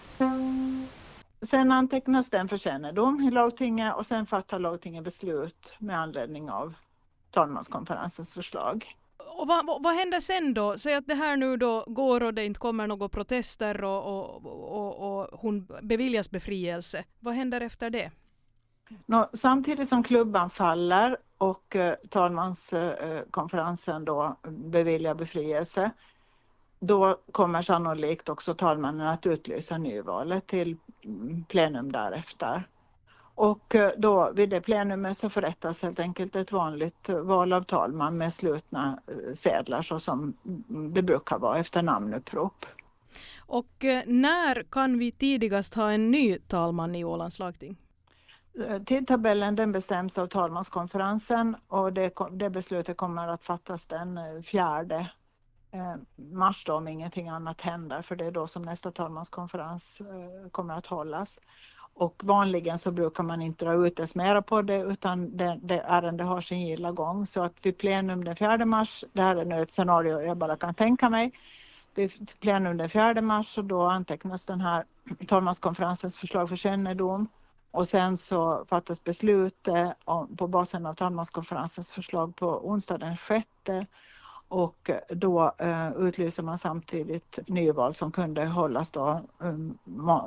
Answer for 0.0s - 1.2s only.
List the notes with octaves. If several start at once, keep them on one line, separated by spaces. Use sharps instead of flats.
C4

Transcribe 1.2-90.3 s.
Sen antecknas den för kännedom i lagtinget och sen fattar lagtinget beslut med anledning av talmanskonferensens förslag. Och vad, vad, händer sen då? Säg att det här nu då går och det inte kommer några protester och, och, och, och hon beviljas befrielse. Vad händer efter det? Nå, samtidigt som klubban faller och eh, talmanskonferensen eh, eh, då beviljar befrielse då kommer sannolikt också talmannen att utlysa nyvalet till mm, plenum därefter. Och eh, då vid det plenumet så förrättas helt enkelt ett vanligt val av talman med slutna eh, sedlar så som det brukar vara efter namnupprop. Och eh, när kan vi tidigast ha en ny talman i Ålands lagting? Tidtabellen den bestäms av talmanskonferensen och det, det beslutet kommer att fattas den fjärde mars då om ingenting annat händer för det är då som nästa talmanskonferens kommer att hållas. Och vanligen så brukar man inte dra ut ens mera på det utan det, det ärende har sin gilla gång. Så att vid plenum den 4 mars, det här är nu ett scenario jag bara kan tänka mig. Vid plenum den 4 mars och då antecknas den här talmanskonferensens förslag för kännedom. Och sen så fattas beslut på basen av talmanskonferensens förslag på onsdag den 6 och då eh, utlyser man samtidigt nyval som kunde hållas då um,